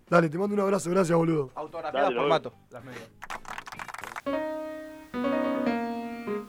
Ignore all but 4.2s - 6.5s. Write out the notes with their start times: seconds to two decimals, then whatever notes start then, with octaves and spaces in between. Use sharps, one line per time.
4.26 C#4
4.33 D#4
5.14 B3
5.24 C#4
5.32 D#4
5.44 C#4
5.55 B3
5.66 A#3
6.27 G#3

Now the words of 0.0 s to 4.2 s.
Dale, te mando un abrazo, gracias, boludo. Autografiadas por mato. Las medias.